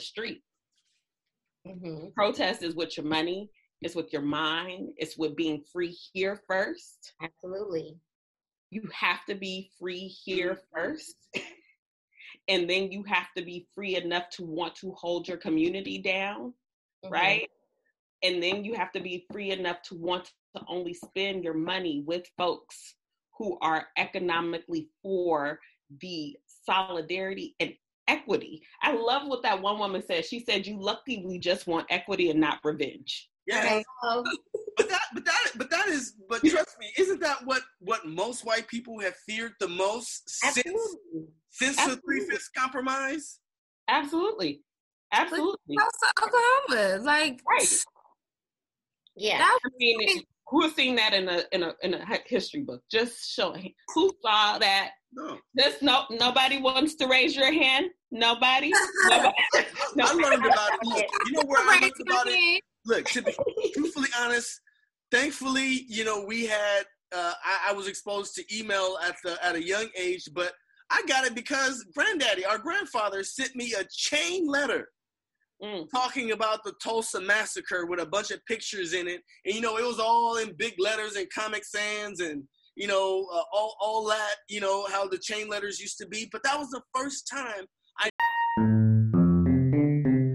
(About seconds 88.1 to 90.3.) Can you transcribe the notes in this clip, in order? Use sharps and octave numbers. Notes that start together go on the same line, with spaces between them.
A#5
A2
F2
C3
D3
C3